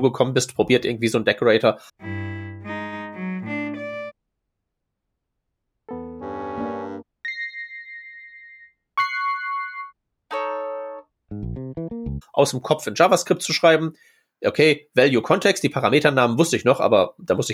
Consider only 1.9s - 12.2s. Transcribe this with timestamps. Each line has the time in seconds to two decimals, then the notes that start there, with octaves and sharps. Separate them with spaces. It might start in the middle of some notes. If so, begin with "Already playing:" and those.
2.01 G2 E4
2.62 G#3 D#4
3.14 F#3
3.45 A2 D4
3.77 D5
5.89 E2 B3 A4
6.21 G2 C#4
6.58 A#3 D4
7.25 A#6 C7
8.98 C#6 F#6 C7
10.31 D#4 A4 C#5
11.31 G#2
11.43 A#1
11.56 C3
11.77 E3
11.91 A#3
12.06 C#2